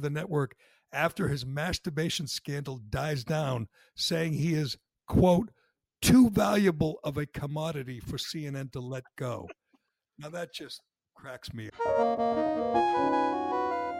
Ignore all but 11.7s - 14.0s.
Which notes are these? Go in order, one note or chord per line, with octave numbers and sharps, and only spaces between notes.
A#4
D#5
C#5
A#3
A#3 D#5
F5
D#4
D#5
A#3 B4
F4 G#5
C#4 B4
D#4
G#5
F#4
B4
F5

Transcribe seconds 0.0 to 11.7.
the network after his masturbation scandal dies down, saying he is, quote, too valuable of a commodity for CNN to let go. Now that just cracks me